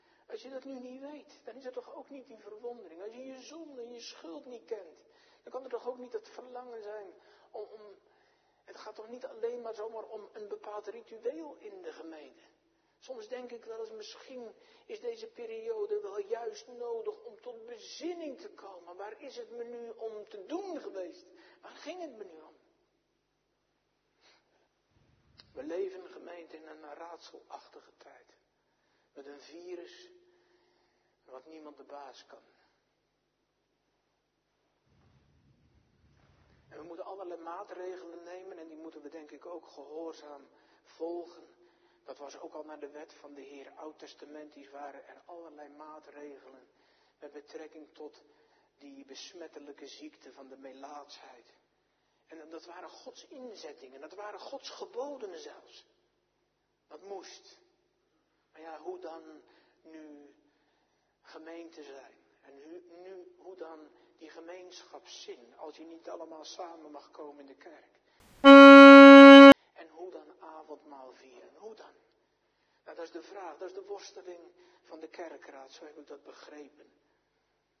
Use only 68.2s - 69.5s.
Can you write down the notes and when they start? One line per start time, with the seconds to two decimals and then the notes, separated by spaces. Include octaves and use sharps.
68.45 C#4